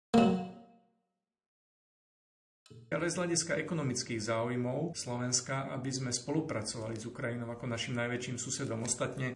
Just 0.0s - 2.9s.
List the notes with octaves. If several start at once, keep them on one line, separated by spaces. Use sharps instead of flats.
F#3 A#3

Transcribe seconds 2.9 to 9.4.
ale z hľadiska ekonomických záujmov Slovenska, aby sme spolupracovali s Ukrajinou ako našim najväčším susedom. Ostatne